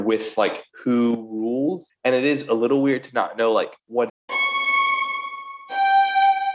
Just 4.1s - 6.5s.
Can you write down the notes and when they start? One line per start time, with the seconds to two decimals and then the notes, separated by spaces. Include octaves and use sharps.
4.31 C#6
5.70 G5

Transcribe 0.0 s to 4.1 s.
with like who rules, and it is a little weird to not know like what